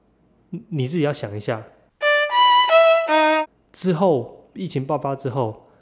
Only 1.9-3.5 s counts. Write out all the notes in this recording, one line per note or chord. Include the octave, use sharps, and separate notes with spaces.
D5
B5
E5
D#4